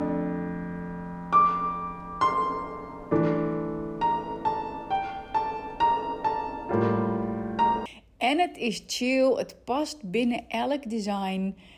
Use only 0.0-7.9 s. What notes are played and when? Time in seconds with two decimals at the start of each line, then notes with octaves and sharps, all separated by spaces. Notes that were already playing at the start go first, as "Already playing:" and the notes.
Already playing: F2 D3 A3 D4
1.33 D6
2.21 C6
3.11 E3 A3 D4
4.01 A#5
4.45 A5
4.90 G5
5.34 A5
5.80 A#5
6.24 A5
6.69 A2 G3 A#3 F4
7.59 A#5